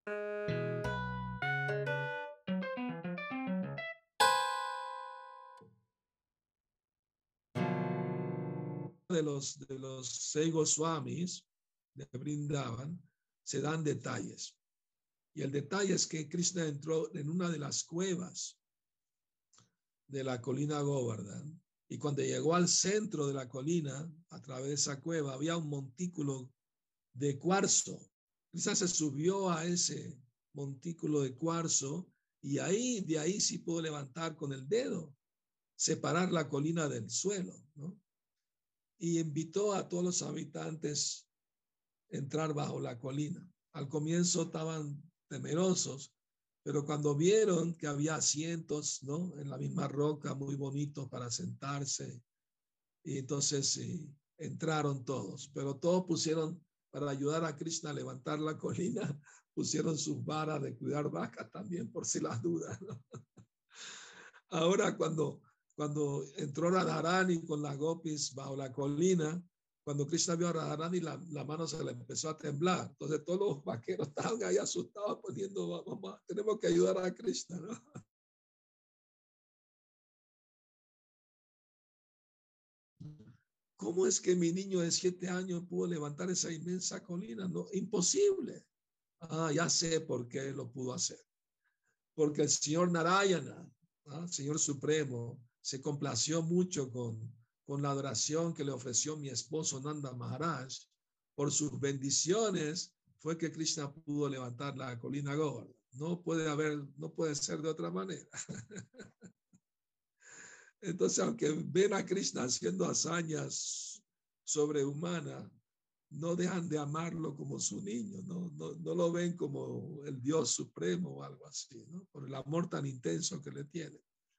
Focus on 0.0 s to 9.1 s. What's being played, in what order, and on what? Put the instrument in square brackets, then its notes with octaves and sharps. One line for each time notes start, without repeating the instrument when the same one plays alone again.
[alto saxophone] G#3
[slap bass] B2 E3
[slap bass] B1 [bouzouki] B4
[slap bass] C#3 [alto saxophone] F#5
[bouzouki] G#3
[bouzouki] D4 [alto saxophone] B4
[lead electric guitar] F#3
C5
B3
E3
F3
D5
C4
F#3
C#2
E5
[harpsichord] B4 C5 G#5
[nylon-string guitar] B2 D3 F3 F#3 A#3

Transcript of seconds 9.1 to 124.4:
de los, de los seis Brindaban se dan detalles. Y el detalle es que Krishna entró en una de las cuevas de la colina Govardhan. Y cuando llegó al centro de la colina, a través de esa cueva, había un montículo de cuarzo. Krishna se subió a ese montículo de cuarzo y ahí, de ahí sí pudo levantar con el dedo separar la colina del suelo. Y invitó a todos los habitantes entrar bajo la colina. Al comienzo estaban temerosos, pero cuando vieron que había asientos, ¿no? En la misma roca, muy bonitos para sentarse, y entonces sí, entraron todos, pero todos pusieron para ayudar a Krishna a levantar la colina, pusieron sus varas de cuidar vacas también por si las dudas. Ahora cuando, cuando entró Radharani con las gopis bajo la colina, cuando Krishna vio a Radharani, la, la mano se le empezó a temblar. Entonces todos los vaqueros estaban ahí asustados poniendo, vamos, tenemos que ayudar a Krishna. ¿no? ¿Cómo es que mi niño de siete años pudo levantar esa inmensa colina? No, imposible. Ah, ya sé por qué lo pudo hacer. Porque el señor Narayana, ¿ah? Señor Supremo, se complació mucho con, con la adoración que le ofreció mi esposo Nanda Maharaj. Por sus bendiciones fue que Krishna pudo levantar la colina gorda. No puede haber, no puede ser de otra manera. Entonces, aunque ven a Krishna haciendo hazañas sobrehumanas, no dejan de amarlo como su niño, no, no, no, lo ven como el Dios supremo o algo así, por el amor tan intenso que le tiene.